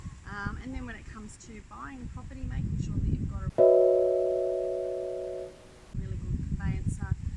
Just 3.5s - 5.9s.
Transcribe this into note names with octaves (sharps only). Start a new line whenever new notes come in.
F#4 B4 C#5 D#5 E5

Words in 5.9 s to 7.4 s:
really good conveyancer